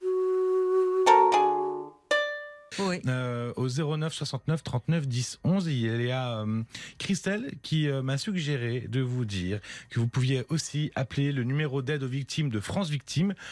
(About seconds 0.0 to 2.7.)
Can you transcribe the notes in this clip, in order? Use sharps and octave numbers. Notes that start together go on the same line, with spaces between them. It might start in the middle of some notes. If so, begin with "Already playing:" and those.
F#4
C4 A4 A#4
D3 G#4
D5